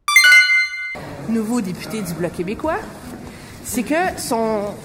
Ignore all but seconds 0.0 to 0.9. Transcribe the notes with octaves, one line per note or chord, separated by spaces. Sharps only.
D6
C7
F#6
C7